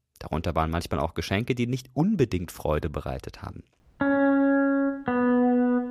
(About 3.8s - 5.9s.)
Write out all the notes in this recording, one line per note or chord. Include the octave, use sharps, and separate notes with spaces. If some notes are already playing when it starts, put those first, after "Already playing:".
C#4
B3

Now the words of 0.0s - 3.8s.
Darunter waren manchmal auch Geschenke, die nicht unbedingt Freude bereitet haben.